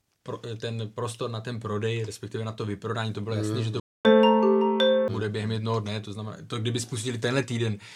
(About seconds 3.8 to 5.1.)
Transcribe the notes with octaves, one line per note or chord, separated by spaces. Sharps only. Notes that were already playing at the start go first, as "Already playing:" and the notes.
A3 C5
A#5
G4
A#5
C5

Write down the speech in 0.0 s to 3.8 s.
pro, ten prostor na ten prodej, respektive na to vyprodání, to bylo jasné, že to